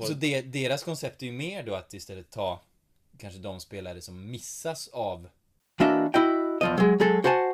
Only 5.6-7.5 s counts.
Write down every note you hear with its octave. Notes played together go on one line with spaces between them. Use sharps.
E3 A#3 D4 F#4 D#5 E5
E4 F#4 D#5 G5
E2 F3 D#5
F#3 G#3
F#3 G#3 G#4 A4
F#4 C5 F#5 G#5 A5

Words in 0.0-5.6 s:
så det, deras koncept är ju mer då att istället ta kanske de spelare som missas av